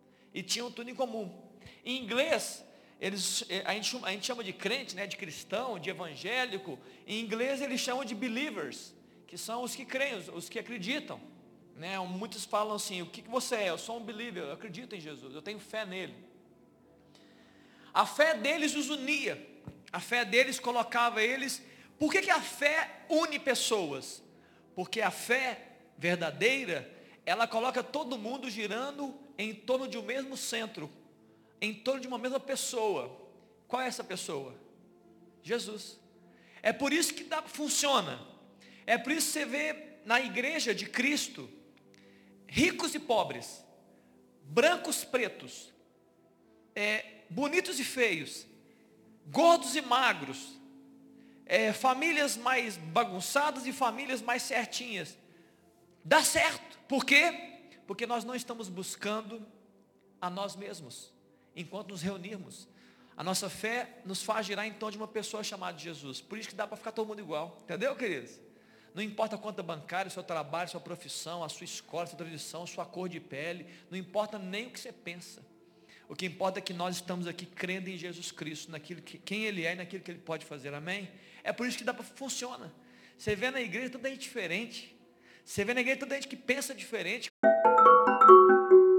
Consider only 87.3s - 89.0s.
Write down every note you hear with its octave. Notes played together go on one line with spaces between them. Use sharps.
C#4 E5
B4 A5
E6
B4 C#6
C#4 B5
E6
F#4 C#6
C#4
F#4